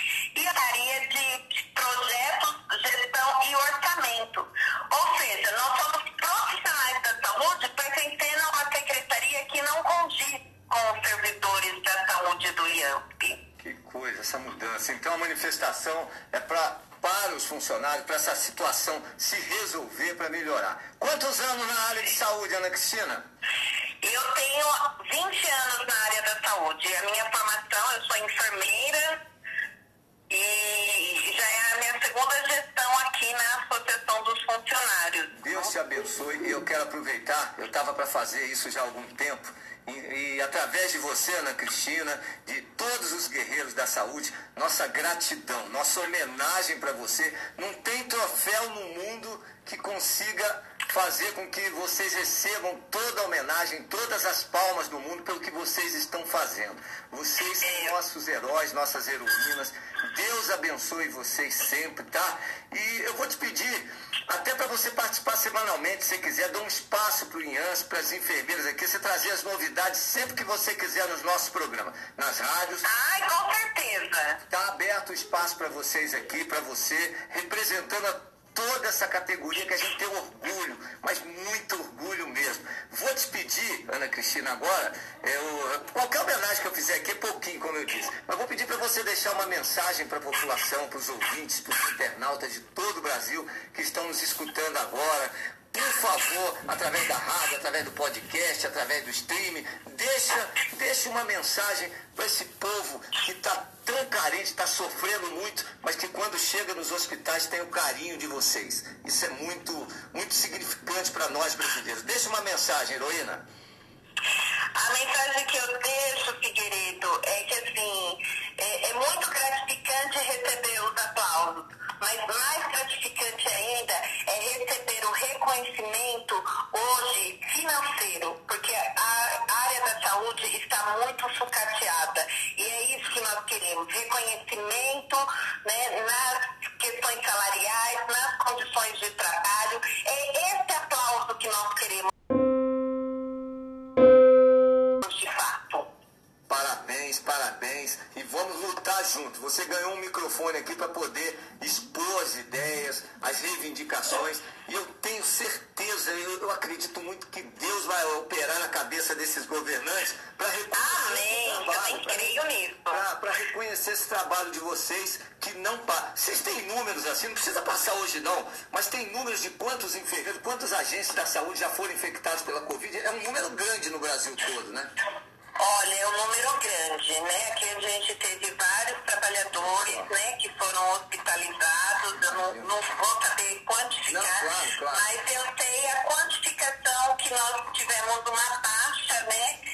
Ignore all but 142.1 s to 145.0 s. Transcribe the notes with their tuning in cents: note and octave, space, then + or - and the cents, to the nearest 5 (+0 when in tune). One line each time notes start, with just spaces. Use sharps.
C4 +0
C4 -25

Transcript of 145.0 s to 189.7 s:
lutar junto. Você ganhou um microfone aqui para poder expor as ideias, as reivindicações. E eu tenho certeza, eu, eu, acredito muito que Deus vai operar na cabeça desses governantes para reconhecer Para reconhecer esse trabalho de vocês que não Vocês têm números assim, não precisa passar hoje não, mas tem números de quantos enfermeiros, quantos agentes da saúde já foram infectados pela Covid. É um número grande no Brasil todo, né? Olha, é um número grande, né? Aqui a gente teve vários trabalhadores, né, que foram hospitalizados. Eu não, não vou saber quantificar, não, claro, claro. mas eu sei a quantificação que nós tivemos uma taxa, né?